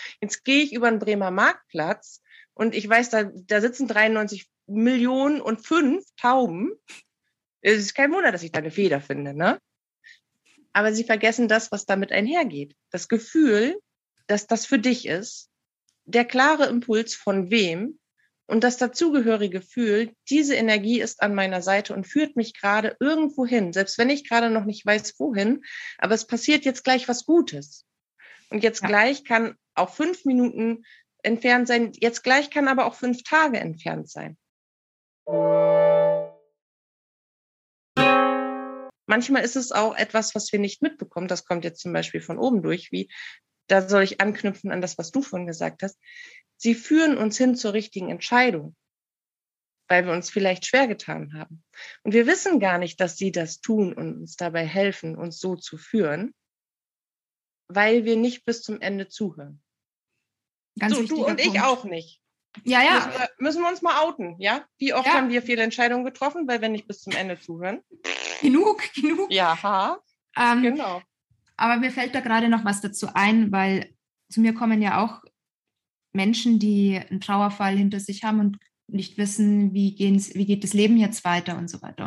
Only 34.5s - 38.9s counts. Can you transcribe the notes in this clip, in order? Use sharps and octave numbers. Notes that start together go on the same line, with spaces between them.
E3 A4 D5
C4 G#4 C#5 D#5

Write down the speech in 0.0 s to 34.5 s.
jetzt gehe ich über den Bremer Marktplatz und ich weiß, da, da sitzen 93 Millionen und fünf Tauben. Es ist kein Wunder, dass ich da eine Feder finde, ne? Aber sie vergessen das, was damit einhergeht. Das Gefühl, dass das für dich ist, der klare Impuls von wem und das dazugehörige Gefühl, diese Energie ist an meiner Seite und führt mich gerade irgendwo hin, selbst wenn ich gerade noch nicht weiß, wohin, aber es passiert jetzt gleich was Gutes. Und jetzt ja. gleich kann auch fünf Minuten entfernt sein, jetzt gleich kann aber auch fünf Tage entfernt sein.